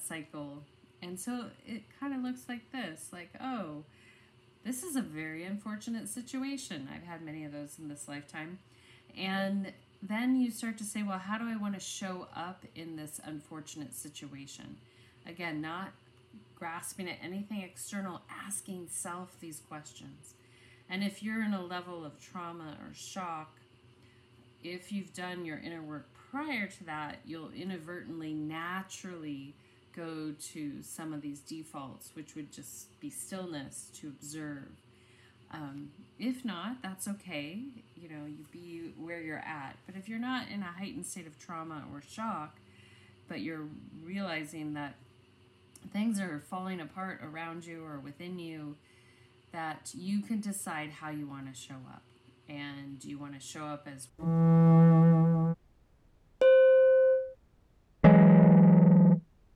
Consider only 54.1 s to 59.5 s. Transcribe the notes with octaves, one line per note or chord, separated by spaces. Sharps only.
E3
C5
E3 F#3 G#3